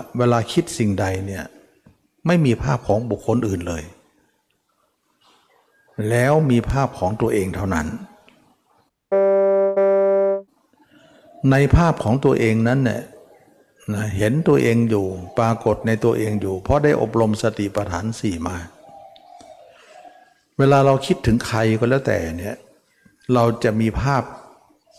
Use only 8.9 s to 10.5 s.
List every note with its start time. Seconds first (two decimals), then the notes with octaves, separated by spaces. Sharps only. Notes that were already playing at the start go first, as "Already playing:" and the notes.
9.12 G3
9.77 G3